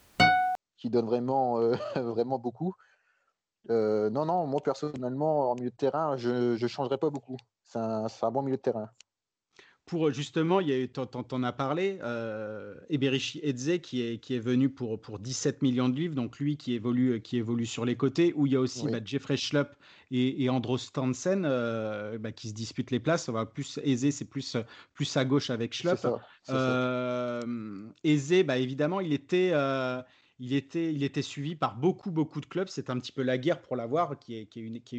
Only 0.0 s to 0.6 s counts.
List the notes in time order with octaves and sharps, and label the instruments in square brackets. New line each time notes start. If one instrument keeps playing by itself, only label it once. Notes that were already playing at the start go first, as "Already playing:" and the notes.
[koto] F#5